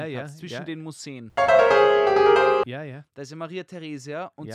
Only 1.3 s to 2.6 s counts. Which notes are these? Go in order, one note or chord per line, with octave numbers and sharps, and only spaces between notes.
C#5 F5
C5 E5
A#4 C#5
G#4 C5
G4
G#4
A#4
G#4 C5